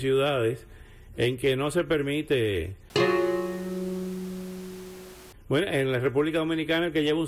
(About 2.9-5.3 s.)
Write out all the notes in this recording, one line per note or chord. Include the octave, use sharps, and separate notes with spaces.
F#3 F4 G#4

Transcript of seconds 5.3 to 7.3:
Bueno, en la República Dominicana el que lleva un